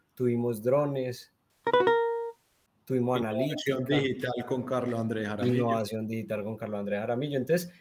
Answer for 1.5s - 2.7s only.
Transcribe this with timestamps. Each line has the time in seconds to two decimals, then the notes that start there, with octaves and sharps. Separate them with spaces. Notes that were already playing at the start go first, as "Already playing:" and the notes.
1.67 A#4
1.73 B4
1.80 F#4
1.87 A#4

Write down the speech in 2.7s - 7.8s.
tuvimos innovación digital con Carlos Andrés Jaramillo. Innovación digital con Carlos Andrés Jaramillo. Entonces,